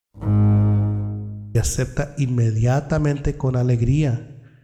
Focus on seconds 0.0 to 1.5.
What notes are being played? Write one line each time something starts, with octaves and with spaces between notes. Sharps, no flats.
G#1 G#2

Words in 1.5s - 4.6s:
acepta inmediatamente con alegría,